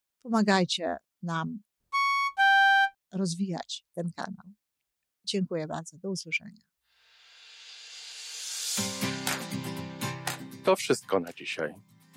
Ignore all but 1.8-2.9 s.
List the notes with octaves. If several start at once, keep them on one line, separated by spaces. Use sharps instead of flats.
C#6
G5